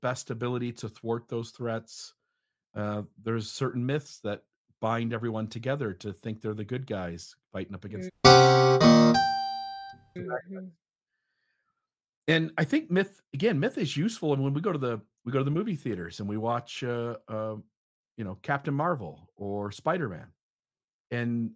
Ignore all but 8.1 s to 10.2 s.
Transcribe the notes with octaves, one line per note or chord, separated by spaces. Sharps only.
C3 C#4 G4 F#5 D6
A#2 D#3
G5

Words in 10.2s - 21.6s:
the bad Mhm. And I think myth again, myth is useful. And when we go to the we go to the movie theaters and we watch, uh, uh, you know, Captain Marvel or Spider Man, and